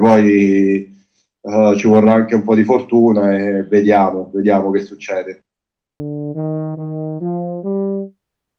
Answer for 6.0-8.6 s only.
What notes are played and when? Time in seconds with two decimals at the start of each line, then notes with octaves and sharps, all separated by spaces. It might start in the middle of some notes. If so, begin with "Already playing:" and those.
Already playing: D3
6.34 D#3
6.77 D#3
7.21 F3
7.63 G3